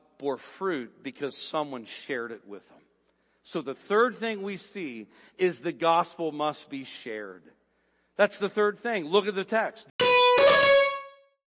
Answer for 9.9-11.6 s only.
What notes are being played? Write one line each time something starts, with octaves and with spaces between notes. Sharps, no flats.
B4
C#5
D5
C#5
C#5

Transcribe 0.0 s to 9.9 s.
bore fruit because someone shared it with them. So the third thing we see is the gospel must be shared. That's the third thing. Look at the text.